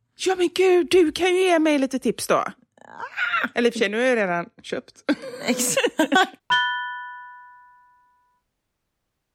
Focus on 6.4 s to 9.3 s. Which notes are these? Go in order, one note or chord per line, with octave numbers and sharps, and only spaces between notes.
B5 F#6 A6 G7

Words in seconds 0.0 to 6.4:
Ja men gud, du kan ju ge mig lite tips då. Eller i och för sig, nu är jag redan köpt. Exakt.